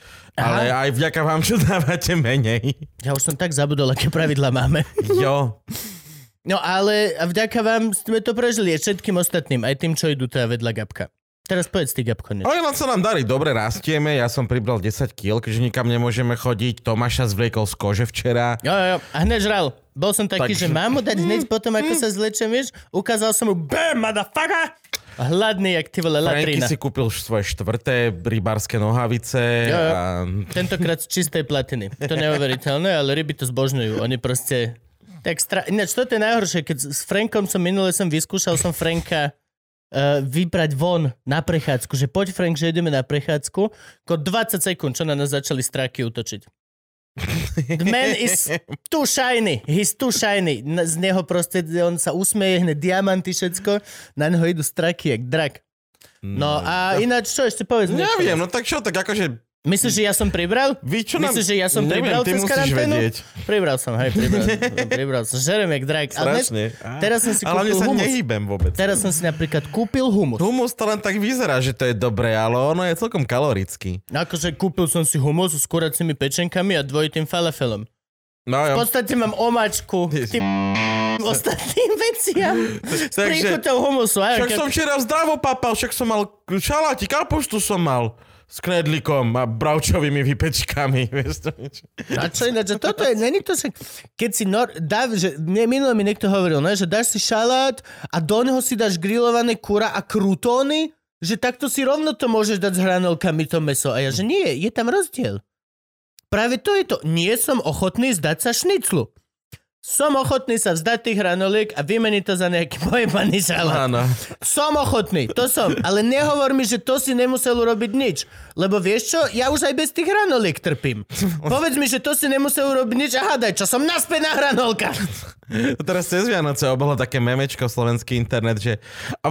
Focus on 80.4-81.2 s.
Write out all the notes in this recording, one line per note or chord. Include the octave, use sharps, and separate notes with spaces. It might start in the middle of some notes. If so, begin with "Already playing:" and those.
Already playing: G2
A2